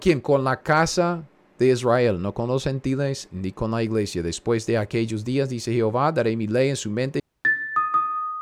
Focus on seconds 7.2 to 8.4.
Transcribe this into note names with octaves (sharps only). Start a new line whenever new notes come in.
A6
D#6
D#6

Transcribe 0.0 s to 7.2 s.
quién, con la casa de Israel, no con los gentiles ni con la iglesia. Después de aquellos días, dice Jehová, daré mi ley en su mente